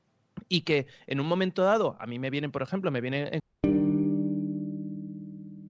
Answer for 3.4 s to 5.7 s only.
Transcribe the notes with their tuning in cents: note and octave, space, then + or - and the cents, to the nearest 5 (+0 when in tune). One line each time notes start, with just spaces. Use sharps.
D#3 +0 G3 +0 D4 +5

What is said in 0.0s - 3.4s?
y que en un momento dado, a mí me vienen, por ejemplo, me viene en